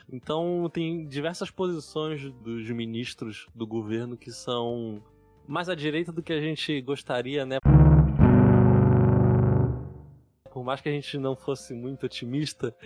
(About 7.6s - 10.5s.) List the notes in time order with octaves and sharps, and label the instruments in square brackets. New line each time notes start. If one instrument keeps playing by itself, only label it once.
[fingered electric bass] C#2 D#3
D2 G2 B2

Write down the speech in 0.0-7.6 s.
Então, tem diversas posições dos ministros do governo que são mais à direita do que a gente gostaria, né?